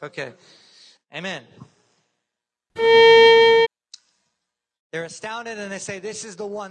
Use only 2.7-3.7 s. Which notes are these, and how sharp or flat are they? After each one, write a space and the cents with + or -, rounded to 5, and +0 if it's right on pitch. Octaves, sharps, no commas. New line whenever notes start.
A#4 -35